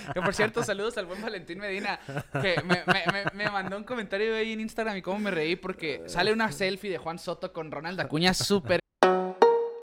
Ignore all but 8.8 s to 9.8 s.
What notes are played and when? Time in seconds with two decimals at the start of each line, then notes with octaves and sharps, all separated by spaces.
9.03 F#3
9.42 A#4